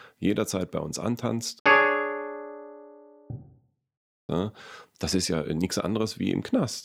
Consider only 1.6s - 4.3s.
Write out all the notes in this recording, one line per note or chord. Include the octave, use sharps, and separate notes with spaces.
D4 G#4 C#5